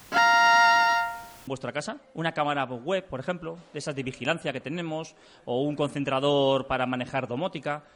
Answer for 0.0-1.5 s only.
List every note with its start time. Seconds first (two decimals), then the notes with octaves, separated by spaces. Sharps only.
0.12 F5 A#5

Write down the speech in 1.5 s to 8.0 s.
vuestra casa, una cámara web, por ejemplo, de esas de vigilancia que tenemos, o un concentrador para manejar domótica,